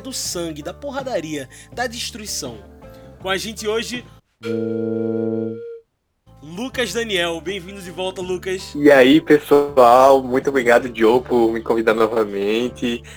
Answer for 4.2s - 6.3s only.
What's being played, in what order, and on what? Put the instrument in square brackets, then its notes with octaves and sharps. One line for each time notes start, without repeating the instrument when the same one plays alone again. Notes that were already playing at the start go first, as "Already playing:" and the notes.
[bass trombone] A2 [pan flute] A#4